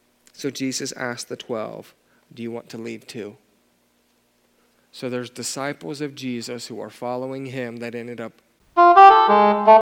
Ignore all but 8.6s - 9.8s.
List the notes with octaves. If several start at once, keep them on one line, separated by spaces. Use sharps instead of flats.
F4
G4
A4
G#3
A3